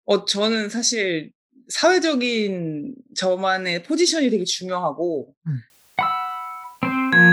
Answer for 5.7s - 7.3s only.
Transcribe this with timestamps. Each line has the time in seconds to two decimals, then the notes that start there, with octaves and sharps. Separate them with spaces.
5.99 F#5 B5 E6
6.83 C4 C5
7.13 F3 A#3 G#6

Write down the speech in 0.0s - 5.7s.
어, 저는 사실 사회적인 저만의 포지션이 되게 중요하고 음.